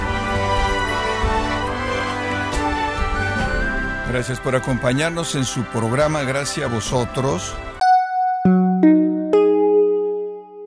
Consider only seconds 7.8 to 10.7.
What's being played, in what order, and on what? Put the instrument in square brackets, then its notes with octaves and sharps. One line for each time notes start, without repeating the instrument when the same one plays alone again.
[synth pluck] F#5
F#3
D#4
G#4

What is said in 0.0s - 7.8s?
Gracias por acompañarnos en su programa Gracias a vosotros